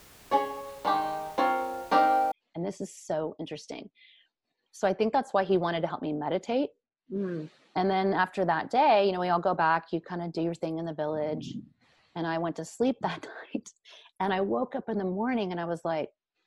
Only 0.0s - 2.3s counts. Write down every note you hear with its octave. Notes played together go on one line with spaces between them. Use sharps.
C#4 G#4 C#5
D#3 G#3 D#4 G4
C4 F4 A#4 C#5
C4 D#4 G4 A#4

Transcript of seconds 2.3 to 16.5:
and this is so interesting so i think that's why he wanted to help me meditate Mm. and then after that day you know we all go back you kind of do your thing in the village and i went to sleep that night and i woke up in the morning and i was like